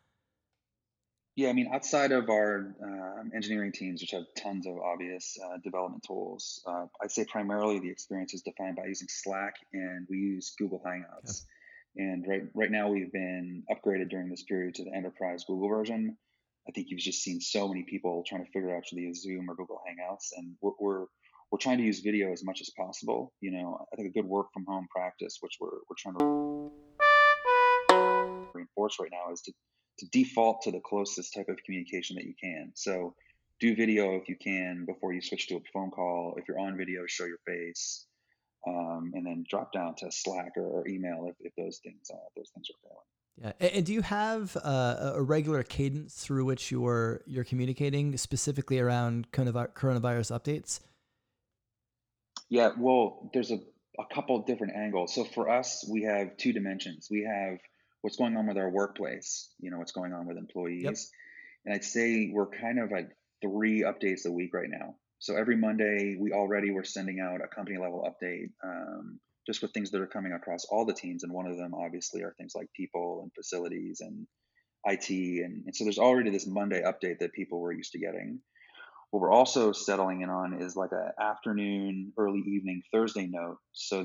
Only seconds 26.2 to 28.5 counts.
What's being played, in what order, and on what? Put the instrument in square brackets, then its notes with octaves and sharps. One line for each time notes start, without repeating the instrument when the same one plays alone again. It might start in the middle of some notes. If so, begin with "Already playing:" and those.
Already playing: [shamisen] D3
[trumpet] D5
B4
[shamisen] F#3 [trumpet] B4